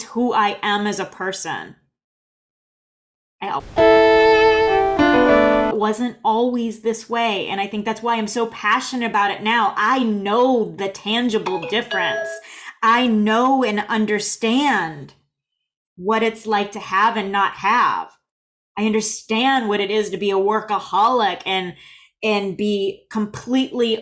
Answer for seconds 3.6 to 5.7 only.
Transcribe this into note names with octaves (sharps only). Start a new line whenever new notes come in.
E4 A4
G4
D4 F4
B3
A3 D5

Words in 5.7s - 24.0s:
wasn't always this way. And I think that's why I'm so passionate about it now. I know the tangible difference. I know and understand what it's like to have and not have. I understand what it is to be a workaholic and and be completely